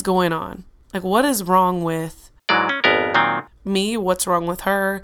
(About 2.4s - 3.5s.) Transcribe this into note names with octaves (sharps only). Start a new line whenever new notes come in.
G#2 E3 F#3 G#3 D5
C#4
G#1 F2 B3 A#4
A#2 D#3 F#3 C4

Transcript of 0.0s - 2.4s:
going on? Like, what is wrong with